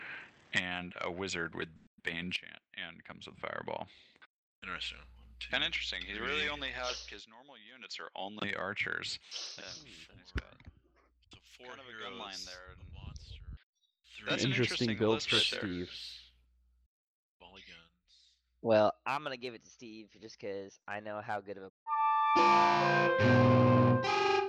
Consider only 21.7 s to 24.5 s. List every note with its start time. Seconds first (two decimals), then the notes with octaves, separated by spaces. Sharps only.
21.89 A5 D6
22.37 F4 B4
22.81 C5
23.20 G#2 B2
24.04 G4 G#4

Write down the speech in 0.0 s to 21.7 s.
and a wizard with bane chant, and comes with fireball. Interesting. One, two, And interesting, he really only has his normal units are only archers. And he's got so four kind of a heroes, gun line there, a monster. That's an Interesting interesting build list for right. Steve. volley guns. Well, I'm gonna give it to Steve just because I know how good of a